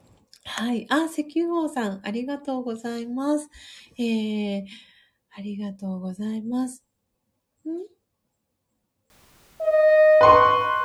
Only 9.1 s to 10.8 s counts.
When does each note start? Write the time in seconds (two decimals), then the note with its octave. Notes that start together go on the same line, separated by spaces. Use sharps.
9.61 D#5
10.21 B4 C6 C#6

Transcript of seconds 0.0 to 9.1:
はい。あ、石油王さん、ありがとうございます。えー、ありがとうございます。ん？